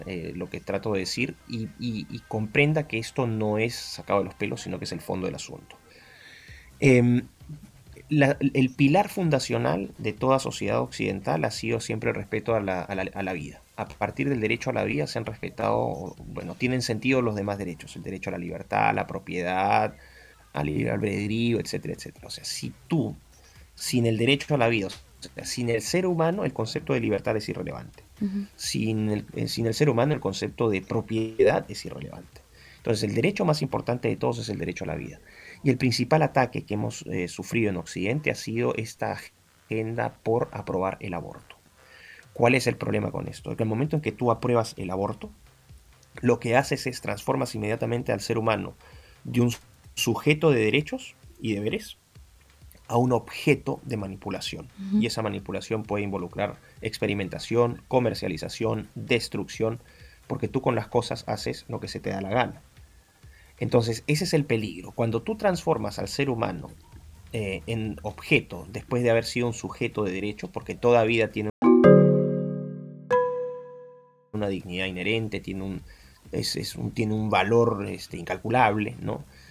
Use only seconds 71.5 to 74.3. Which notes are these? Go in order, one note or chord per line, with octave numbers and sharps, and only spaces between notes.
B3 E4 F#4
D3 F#3 G#4 C5
B4 B5